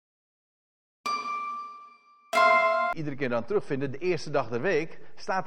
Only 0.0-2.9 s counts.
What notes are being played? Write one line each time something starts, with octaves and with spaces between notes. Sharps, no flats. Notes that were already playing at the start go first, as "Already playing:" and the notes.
D6
E5 F5 C6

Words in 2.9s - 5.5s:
iedere keer dan terugvinden, de eerste dag der week, staat